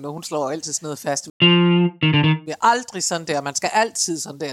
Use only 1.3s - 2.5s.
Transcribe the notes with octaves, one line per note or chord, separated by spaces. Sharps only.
F3
D#3
D3
D#3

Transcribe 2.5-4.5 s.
Vi er aldrig sådan der, man skal altid sådan der.